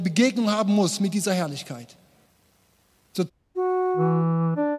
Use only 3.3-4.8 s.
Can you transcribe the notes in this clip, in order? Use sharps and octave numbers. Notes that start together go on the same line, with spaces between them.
F#4
E3
D4 D5